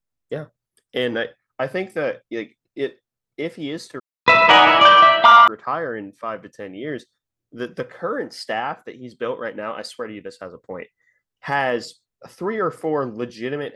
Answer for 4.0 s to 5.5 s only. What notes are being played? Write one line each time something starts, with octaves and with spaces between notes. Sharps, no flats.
B4 E5
D#4 A#4 D5 F#5 G#5
E4
D5 G6
E5
F5 A#5 B5 D6 F6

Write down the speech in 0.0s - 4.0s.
Yeah. And I, I think that like it if he is to